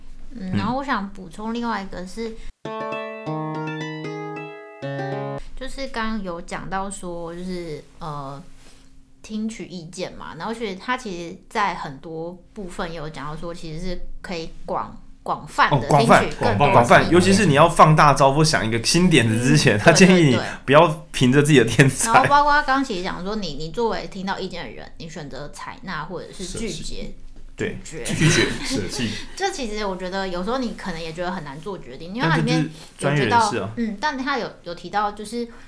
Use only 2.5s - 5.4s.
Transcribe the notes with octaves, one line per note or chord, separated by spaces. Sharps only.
A3
D5
E5
D#3
A#4
A5
B5
G#4
E5
C#3
G4
G#3